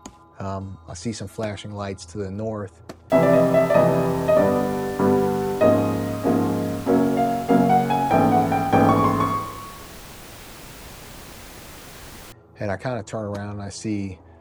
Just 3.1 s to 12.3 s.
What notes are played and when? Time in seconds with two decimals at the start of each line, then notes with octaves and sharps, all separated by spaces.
3.12 F1 F2 C3 E3 E5
3.23 D5
3.33 D#5
3.54 E5
3.70 D5
3.74 F1 F2 C3 E3 D#5
4.28 D#5
4.36 G2 D3 G3 B3 D5
4.99 G2 D3 G3 B3
5.61 G#2 F3 A#3 C#4 D#5
6.23 G#2 F3 A#3 C#4
6.86 F#2 C#3 F#3 A#3 C#4
7.17 F5
7.48 F#2 C#3 F#3 A#3 C#4 F5
7.69 F#5
7.90 G#5
8.10 A#1 G#2 E3 A3 C#4 G5
8.32 F#5
8.52 G5
8.73 A#1 G#2 E3 A3 C#4 G5
8.89 C#6
9.04 C6
9.20 C#6